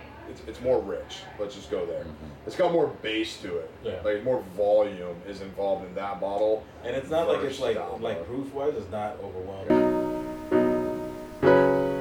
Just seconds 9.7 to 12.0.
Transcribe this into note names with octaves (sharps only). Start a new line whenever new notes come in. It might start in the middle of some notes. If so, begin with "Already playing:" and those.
Already playing: B2 F#3 D#4
B2 F#3 D#4
C#3 F#3 C#4 B4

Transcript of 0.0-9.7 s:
It's, it's more rich. Let's just go there. Mm-hmm. It's got more base to it. Yeah. Like more volume is involved in that bottle. and it's not like it's like Dalmore. like proof wise, it's not overwhelming.